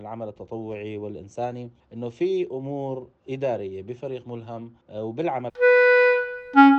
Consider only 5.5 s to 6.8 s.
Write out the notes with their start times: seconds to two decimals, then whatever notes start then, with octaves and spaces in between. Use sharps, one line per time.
5.58 B4
6.56 C#4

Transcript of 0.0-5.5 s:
العمل التطوعي والإنساني أنه في أمور إدارية بفريق ملهم آه، وبالعمل